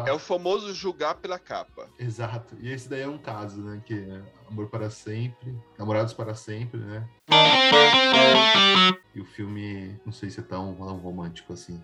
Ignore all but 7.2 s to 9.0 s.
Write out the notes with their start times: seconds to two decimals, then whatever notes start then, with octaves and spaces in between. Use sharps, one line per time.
7.31 D#3 D4
7.45 A#3
7.52 C4
7.72 D3 A#3
7.94 C4
8.13 C3 A#3
8.35 A3
8.55 G3
8.76 F#3